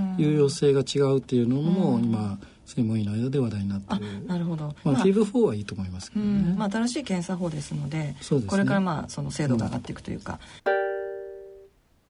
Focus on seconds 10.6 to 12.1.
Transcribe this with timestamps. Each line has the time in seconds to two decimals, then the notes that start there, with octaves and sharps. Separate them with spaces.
10.66 G4 A#4 D5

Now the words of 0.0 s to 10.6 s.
有用性が違うっていうのも今専門医の間で話題になってる。なるほど、まあ、FIV4 はいいと思いますけどね、まあ、新しい検査法ですので、ね、これからまあその精度が上がっていくというか、